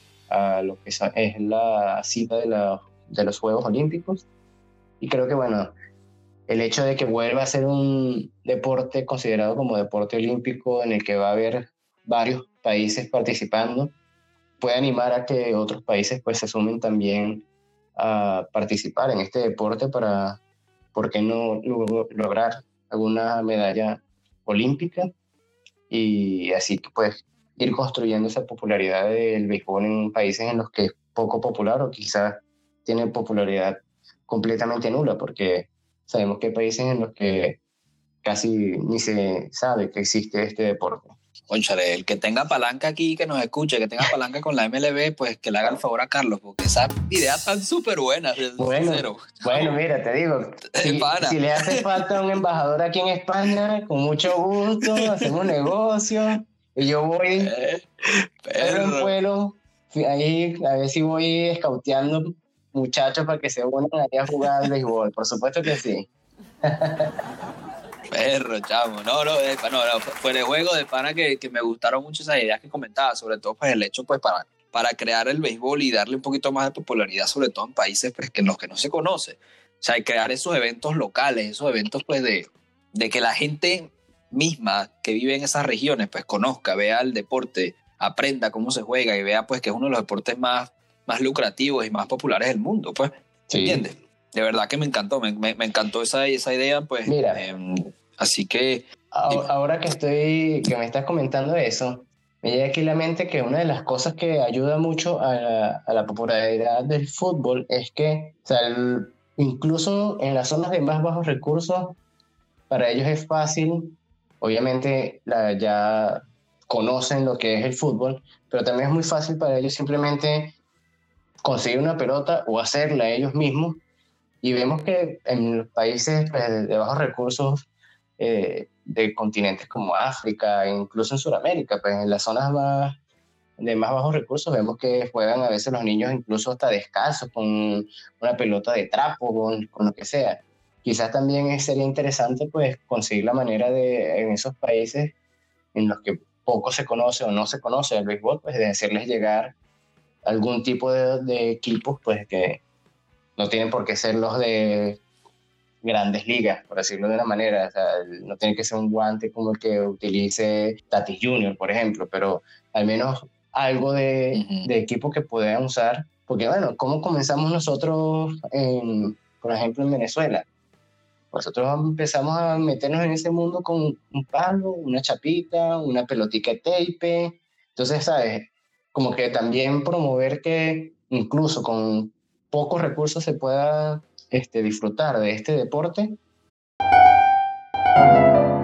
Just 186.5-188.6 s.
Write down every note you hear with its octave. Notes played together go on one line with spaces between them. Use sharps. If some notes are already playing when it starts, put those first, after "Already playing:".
G5
F#5
G5
G5
F#5
F2 C#3 F3 G#3 B3 F5
E5
D5